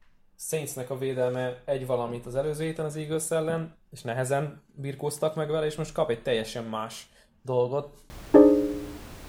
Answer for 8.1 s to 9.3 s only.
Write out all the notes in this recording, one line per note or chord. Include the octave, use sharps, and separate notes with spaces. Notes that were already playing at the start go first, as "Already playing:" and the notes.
D4 D#4 G#4 C5 D5